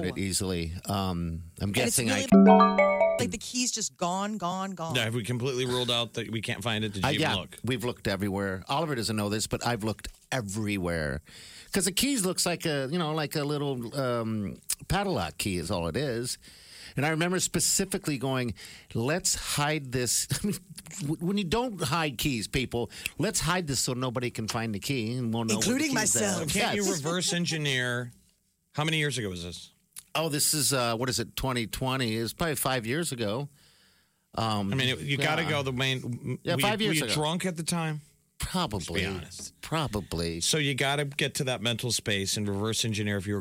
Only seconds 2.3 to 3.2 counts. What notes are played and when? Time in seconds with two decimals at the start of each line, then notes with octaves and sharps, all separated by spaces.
2.32 G3 G4
2.46 A4 E5 F#5 A#5
2.59 A#5 D6
2.78 D5 C#7
3.01 E5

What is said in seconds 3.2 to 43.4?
like the key's just gone, gone, gone. Yeah, have we completely ruled out that we can't find it? Did you I, even yeah, look? we've looked everywhere. Oliver doesn't know this, but I've looked everywhere because the keys looks like a you know like a little um, padlock key is all it is. And I remember specifically going, "Let's hide this." I mean, when you don't hide keys, people, let's hide this so nobody can find the key and we'll know. where the Including myself. at. Can't you reverse engineer? How many years ago was this? Oh, this is uh, what is it? 2020 is probably five years ago. Um, I mean, it, you got to go the main. Yeah, were five you, years were you ago. drunk at the time? Probably. be honest. Probably. So you got to get to that mental space and reverse engineer if you were